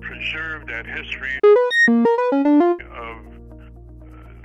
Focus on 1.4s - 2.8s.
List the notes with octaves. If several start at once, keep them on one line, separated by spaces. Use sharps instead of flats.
G#4
B4
A#6
A#3
A#4
B4
C#4
D4
F4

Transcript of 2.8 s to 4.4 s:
of uh,